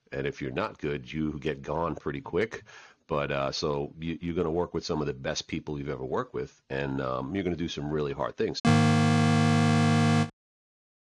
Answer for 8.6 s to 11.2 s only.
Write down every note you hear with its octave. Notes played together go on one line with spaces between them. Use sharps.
G#2 D#3 A#3